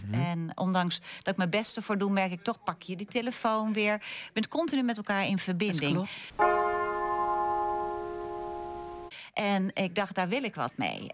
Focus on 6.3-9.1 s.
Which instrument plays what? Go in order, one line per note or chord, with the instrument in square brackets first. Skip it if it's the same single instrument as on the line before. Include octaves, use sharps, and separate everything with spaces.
[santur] G#3 F4 D#5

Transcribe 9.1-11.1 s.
En ik dacht, daar wil ik wat mee.